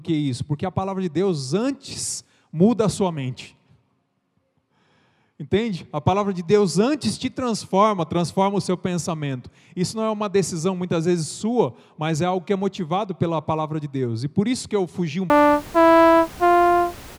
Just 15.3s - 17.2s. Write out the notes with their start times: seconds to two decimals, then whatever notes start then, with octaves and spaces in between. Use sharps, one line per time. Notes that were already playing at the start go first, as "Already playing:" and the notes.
Already playing: D4
15.76 E4
16.42 F4